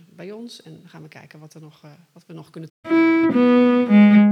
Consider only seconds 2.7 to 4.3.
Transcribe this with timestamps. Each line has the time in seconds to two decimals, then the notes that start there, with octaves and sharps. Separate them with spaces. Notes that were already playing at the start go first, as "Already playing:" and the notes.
2.87 E4
3.32 B3
3.90 G#3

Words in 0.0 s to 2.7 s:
bij ons en gaan we kijken wat, er nog, wat we nog kunnen